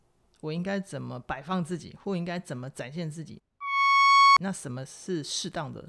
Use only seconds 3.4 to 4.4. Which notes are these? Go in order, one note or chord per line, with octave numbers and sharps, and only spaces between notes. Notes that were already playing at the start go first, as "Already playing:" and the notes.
C#6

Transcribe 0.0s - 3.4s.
我应该怎么摆放自己，或应该怎么展现自己？